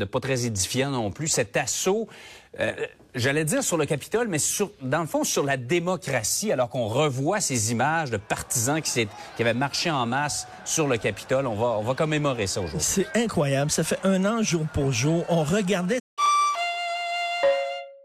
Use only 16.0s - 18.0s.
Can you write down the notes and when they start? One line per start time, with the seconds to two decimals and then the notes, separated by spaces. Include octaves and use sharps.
16.19 D6
16.57 F5
17.43 C#5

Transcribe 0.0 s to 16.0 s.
pas très édifiant non plus. Cet assaut, euh, j'allais dire sur le Capitole, mais sur dans le fond sur la démocratie. Alors qu'on revoit ces images de partisans qui, qui avaient marché en masse sur le Capitole, on va on va commémorer ça aujourd'hui. C'est incroyable. Ça fait un an jour pour jour. On regardait